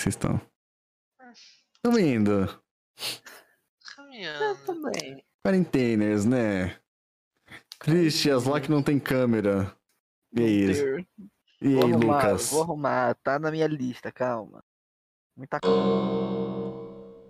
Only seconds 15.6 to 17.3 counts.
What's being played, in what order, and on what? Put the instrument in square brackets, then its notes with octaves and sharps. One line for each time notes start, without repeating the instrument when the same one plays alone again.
[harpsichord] C2 F#2